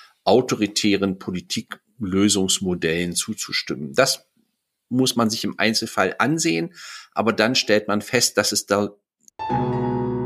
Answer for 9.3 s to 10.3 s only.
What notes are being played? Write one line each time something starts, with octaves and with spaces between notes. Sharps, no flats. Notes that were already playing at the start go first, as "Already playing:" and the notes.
A5
C#2 B2 F#3 B3 G#5
A#5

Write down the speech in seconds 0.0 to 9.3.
autoritären Politiklösungsmodellen zuzustimmen. Das muss man sich im Einzelfall ansehen, aber dann stellt man fest, dass es da